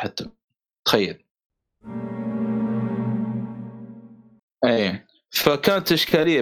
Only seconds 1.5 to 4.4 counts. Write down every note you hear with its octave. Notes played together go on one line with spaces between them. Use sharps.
B2 G3 A3 A#3 C#4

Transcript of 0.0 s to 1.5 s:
حتى. تخيل.